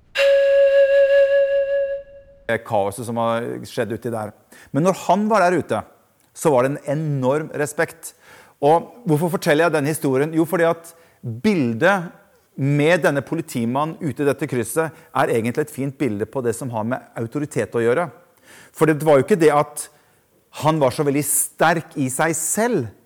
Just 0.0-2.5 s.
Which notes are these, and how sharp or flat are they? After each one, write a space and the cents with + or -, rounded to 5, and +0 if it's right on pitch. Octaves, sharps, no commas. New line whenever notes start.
C#5 +0